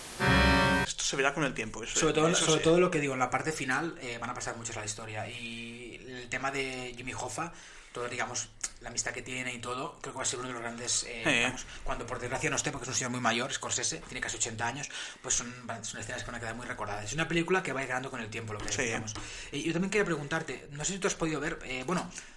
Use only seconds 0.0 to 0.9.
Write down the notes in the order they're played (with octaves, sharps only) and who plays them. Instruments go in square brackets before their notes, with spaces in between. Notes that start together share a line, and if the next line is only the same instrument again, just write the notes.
[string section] C2 F#2 C#3 [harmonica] F#3 G3